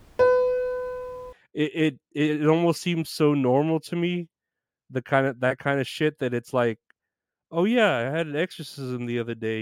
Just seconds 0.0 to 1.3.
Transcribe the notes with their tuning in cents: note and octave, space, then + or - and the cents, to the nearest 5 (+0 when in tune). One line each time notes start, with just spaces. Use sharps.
B4 +25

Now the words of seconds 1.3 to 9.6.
it it it almost seems so normal to me, the kind of that kind of shit that it's like, oh yeah, I had an exorcism the other day.